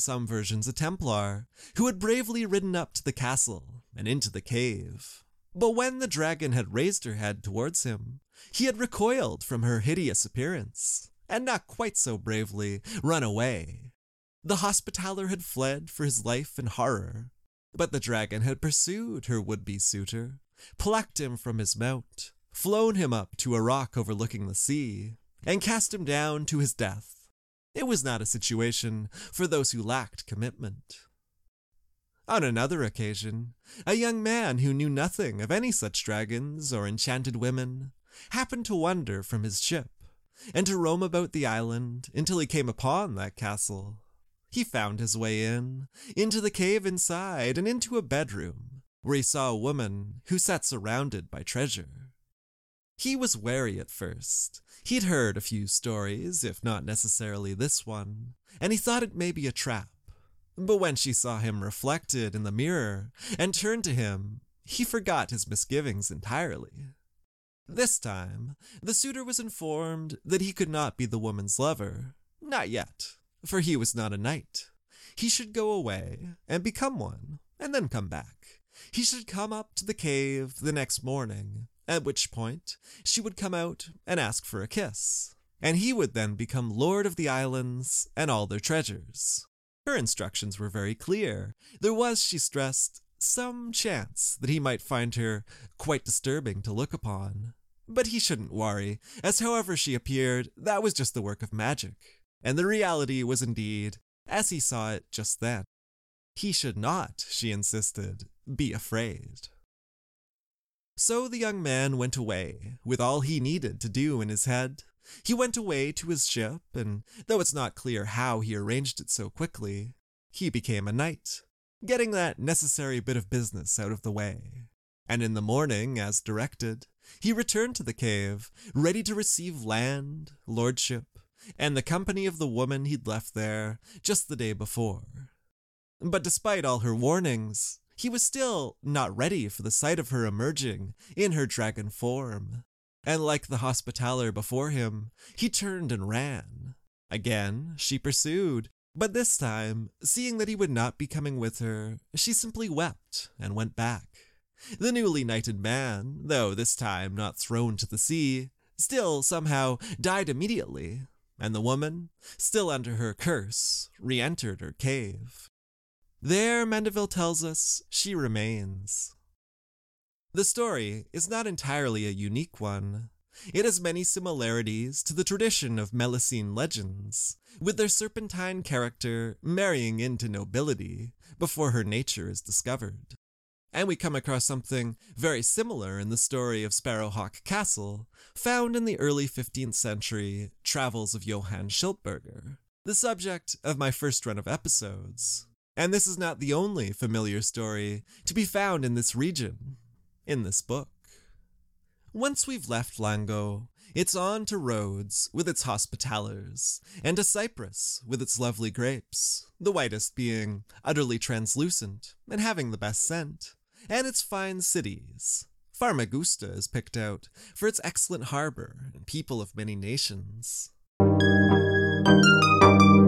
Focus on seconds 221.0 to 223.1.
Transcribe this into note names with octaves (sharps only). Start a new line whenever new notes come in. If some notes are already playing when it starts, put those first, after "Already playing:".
Already playing: G2 D#3 G3
G#6
G2 D#3 G3
G2 D#3 G3 G6
F6
D#6
G2 D#3 G3 D6
D6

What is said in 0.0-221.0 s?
some versions a Templar, who had bravely ridden up to the castle and into the cave. But when the dragon had raised her head towards him, he had recoiled from her hideous appearance, and not quite so bravely run away. The Hospitaller had fled for his life in horror, but the dragon had pursued her would be suitor, plucked him from his mount, flown him up to a rock overlooking the sea, and cast him down to his death. It was not a situation for those who lacked commitment. On another occasion, a young man who knew nothing of any such dragons or enchanted women happened to wander from his ship and to roam about the island until he came upon that castle he found his way in, into the cave inside, and into a bedroom, where he saw a woman who sat surrounded by treasure. He was wary at first. He'd heard a few stories, if not necessarily this one, and he thought it may be a trap. But when she saw him reflected in the mirror and turned to him, he forgot his misgivings entirely. This time, the suitor was informed that he could not be the woman's lover. Not yet for he was not a knight. He should go away and become one, and then come back. He should come up to the cave the next morning, at which point she would come out and ask for a kiss, and he would then become lord of the islands and all their treasures. Her instructions were very clear. There was, she stressed, some chance that he might find her quite disturbing to look upon. But he shouldn't worry, as however she appeared, that was just the work of magic and the reality was indeed as he saw it just then. He should not, she insisted, be afraid. So the young man went away, with all he needed to do in his head. He went away to his ship, and though it's not clear how he arranged it so quickly, he became a knight, getting that necessary bit of business out of the way. And in the morning, as directed, he returned to the cave, ready to receive land, lordship, and the company of the woman he'd left there just the day before. But despite all her warnings, he was still not ready for the sight of her emerging in her dragon form. And like the hospitaller before him, he turned and ran. Again, she pursued, but this time, seeing that he would not be coming with her, she simply wept and went back. The newly knighted man, though this time not thrown to the sea, still somehow died immediately, and the woman, still under her curse, re entered her cave. There, Mandeville tells us, she remains. The story is not entirely a unique one. It has many similarities to the tradition of Melusine legends, with their serpentine character marrying into nobility before her nature is discovered. And we come across something very similar in the story of Sparrowhawk Castle, found in the early 15th century Travels of Johann Schiltberger, the subject of my first run of episodes. And this is not the only familiar story to be found in this region, in this book. Once we've left Lango, it's on to Rhodes with its hospitallers, and to Cyprus with its lovely grapes, the whitest being utterly translucent and having the best scent and its fine cities. Famagusta is picked out for its excellent harbor and people of many nations.